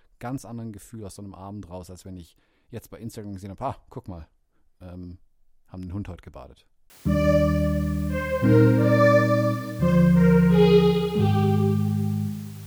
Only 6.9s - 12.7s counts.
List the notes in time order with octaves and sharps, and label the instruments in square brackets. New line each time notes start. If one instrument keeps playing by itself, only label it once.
[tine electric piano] D#2 D#3 G3 D4 [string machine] D5
[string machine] C5
[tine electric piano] A#2 G3 C4 D#4 [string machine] A#4
[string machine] D5
[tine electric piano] D#2 D3 F3 [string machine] C5
[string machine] A#4
G#4
[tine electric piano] G#2 D#3 G#3 [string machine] G4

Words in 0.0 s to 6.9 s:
ganz anderen Gefühl aus so einem Abend raus, als wenn ich jetzt bei Instagram gesehen habe, ah, guck mal, ähm, haben den Hund heute gebadet.